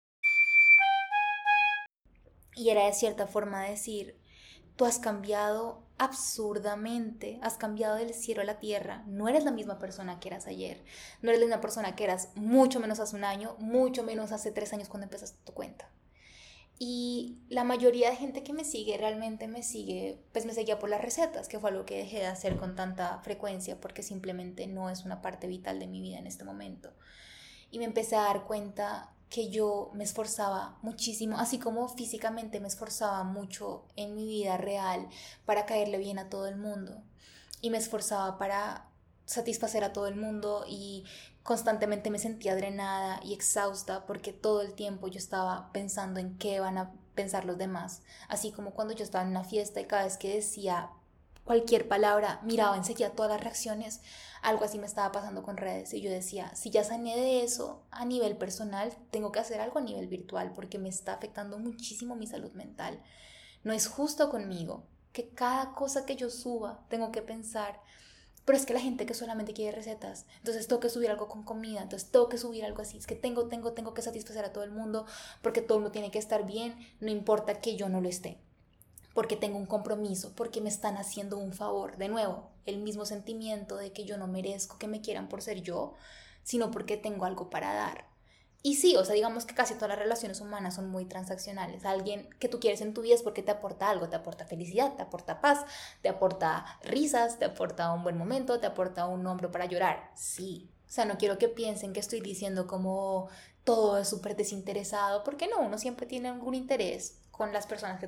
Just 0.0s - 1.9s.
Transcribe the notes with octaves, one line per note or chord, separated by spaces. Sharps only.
D7
G5
G#5
G#5